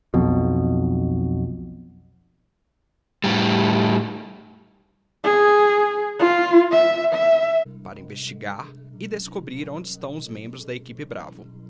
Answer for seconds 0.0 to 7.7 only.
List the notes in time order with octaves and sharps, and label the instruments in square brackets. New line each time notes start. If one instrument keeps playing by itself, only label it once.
[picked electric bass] B1 F2 B2
[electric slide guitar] A2 G3
[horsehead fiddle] G#4
F4
E5
E5